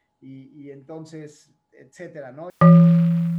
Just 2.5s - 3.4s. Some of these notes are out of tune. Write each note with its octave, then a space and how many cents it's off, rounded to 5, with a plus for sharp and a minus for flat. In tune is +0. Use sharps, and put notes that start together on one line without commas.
E3 +40